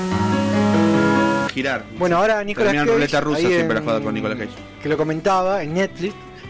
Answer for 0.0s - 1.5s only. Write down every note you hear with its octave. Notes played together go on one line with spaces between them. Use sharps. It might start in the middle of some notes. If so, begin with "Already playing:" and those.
Already playing: F#3
G#2
C#4
G#3
E3
C#3
C#4